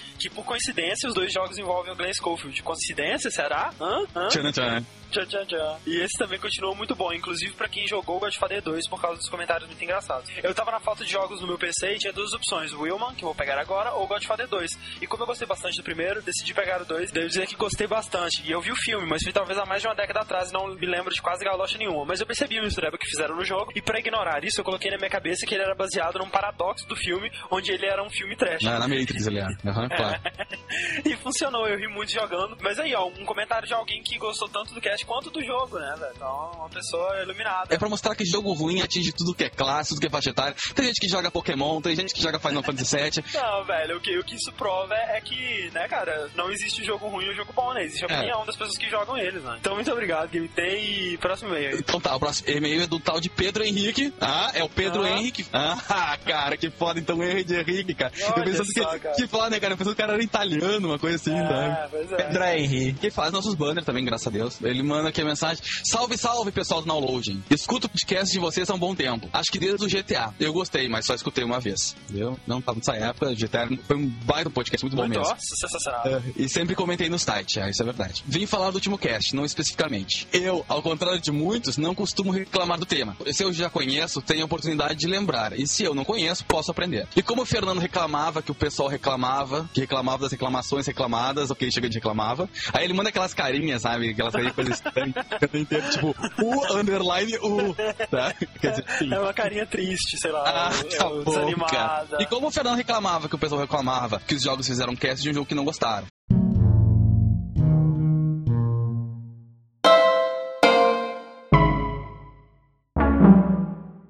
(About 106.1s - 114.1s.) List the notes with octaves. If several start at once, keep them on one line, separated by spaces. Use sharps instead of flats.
B2 F#3 A3
A1 F2 A2
D#2 B2 D#3
D#3
A#2
C5 E5
A#3 C5
G#1 C#3 E5 B5
C#2 A3 C#4
E3 F#3 G3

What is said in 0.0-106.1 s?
Que por coincidência os dois jogos envolvem o Glenn Schofield. Coincidência? Será? Hã? Hã? Tchan, tchan. Tchan, tchan, tchan. E esse também continuou muito bom, inclusive pra quem jogou Godfather 2 por causa dos comentários muito engraçados. Eu tava na falta de jogos no meu PC e tinha duas opções: Willman, que eu vou pegar agora, ou Godfather 2. E como eu gostei bastante do primeiro, decidi pegar o 2. Devo dizer que gostei bastante. E eu vi o filme, mas vi talvez há mais de uma década atrás e não me lembro de quase galocha nenhuma. Mas eu percebi o mistureba que fizeram no jogo, e pra ignorar isso, eu coloquei na minha cabeça que ele era baseado num paradoxo do filme, onde ele era um filme trash. Na, na Matrix, ele é. Aham, claro. e funcionou, eu ri muito jogando. Mas aí, ó, um comentário de alguém que gostou tanto do cast quanto do jogo, né, velho? Então, uma pessoa iluminada. É pra mostrar que jogo ruim atinge tudo que é classe, tudo que é faixa etária. Tem gente que joga Pokémon, tem gente que joga Final Fantasy VII. Não, velho, o que, o que isso prova é, é que, né, cara, não existe jogo ruim ou jogo bom, né? Existe a É. opinião das pessoas que jogam eles, né? Então, muito obrigado, Game Tem e próximo e-mail aí. Então tá, o próximo e-mail é do tal de Pedro Henrique. Ah, é o Pedro Ah. Henrique. Ah, cara, que foda, então erro de Henrique, cara. Olha eu pensando só, que, cara. que foda, né, cara? Eu pensando que o cara era italiano, uma coisa assim, Ah, tá? pois é. Pedro Henry. Que faz nossos banners também, graças a Deus. Ele manda aqui a mensagem: Salve, salve, pessoal do Downloading. Escuto o podcast de vocês há um bom tempo. Acho que desde o GTA. Eu gostei, mas só escutei uma vez. Entendeu? Não tava nessa época. O GTA foi um baita podcast, muito bom Muito, mesmo. ó, sensacional. É, e sempre comentei no site, é, isso é verdade. Vim falar do último cast, não especificamente. Eu, ao contrário de muitos, não costumo reclamar do tema. Se eu já conheço, tenho a oportunidade de lembrar. E se eu não conheço, posso aprender. E como o Fernando reclamava que o pessoal reclamava, que reclamava das reclamações reclamadas, ou que ele chega de reclamava, aí ele manda aquelas carinhas, sabe? Aquelas carinhas coisas estranhas, tipo, o underline o. Tá? Quer dizer, sim. É uma carinha triste, sei lá. Ah, é, tá é, bom, cara. desanimada. E como o Fernando reclamava, que o pessoal reclamava que os jogos fizeram cast de um jogo que não gostaram.